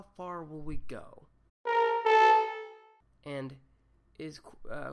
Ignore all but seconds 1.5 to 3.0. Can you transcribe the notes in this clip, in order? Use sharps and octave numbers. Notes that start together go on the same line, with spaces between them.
A#4
A4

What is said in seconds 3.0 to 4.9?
And is uh,